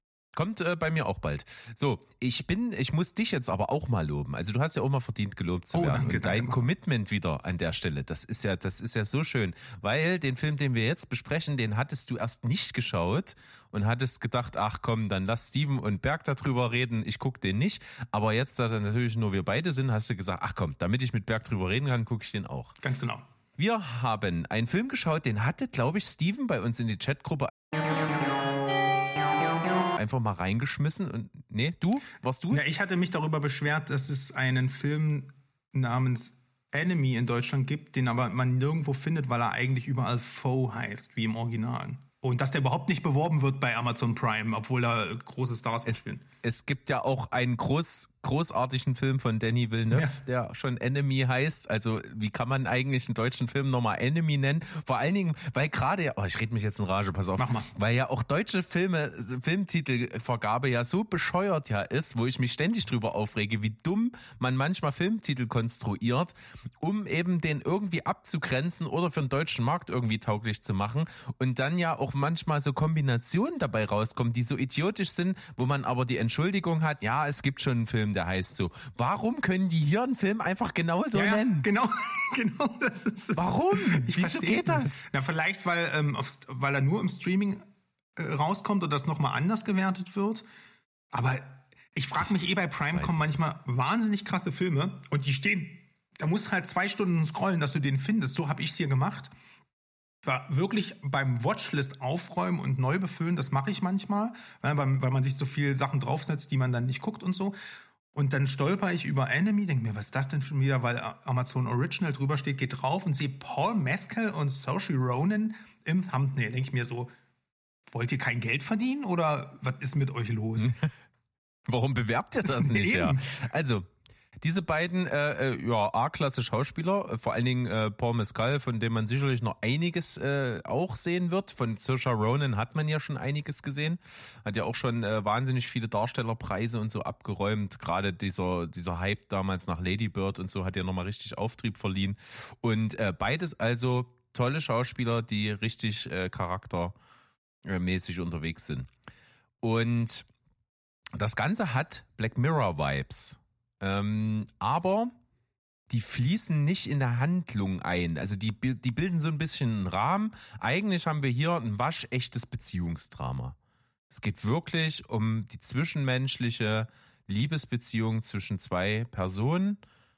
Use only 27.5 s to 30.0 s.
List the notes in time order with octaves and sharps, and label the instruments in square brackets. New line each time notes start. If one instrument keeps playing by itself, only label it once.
[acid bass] D#3 [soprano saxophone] D4
[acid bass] D#3
[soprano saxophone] C#4
[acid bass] D#3
[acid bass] D3 [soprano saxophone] D4
[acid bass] C#3 [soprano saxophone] G#4
[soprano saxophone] G4
[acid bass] D3 [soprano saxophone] G4
[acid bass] E3
[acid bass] F#3 [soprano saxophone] F4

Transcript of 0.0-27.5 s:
Kommt äh, bei mir auch bald. So, ich bin, ich muss dich jetzt aber auch mal loben. Also du hast ja auch mal verdient, gelobt zu oh, werden. Danke, und dein danke. Commitment wieder an der Stelle, das ist ja, das ist ja so schön. Weil den Film, den wir jetzt besprechen, den hattest du erst nicht geschaut und hattest gedacht, ach komm, dann lass Steven und Berg darüber reden, ich guck den nicht. Aber jetzt, da dann natürlich nur wir beide sind, hast du gesagt, ach komm, damit ich mit Berg drüber reden kann, gucke ich den auch. Ganz genau. Wir haben einen Film geschaut, den hatte, glaube ich, Steven bei uns in die Chatgruppe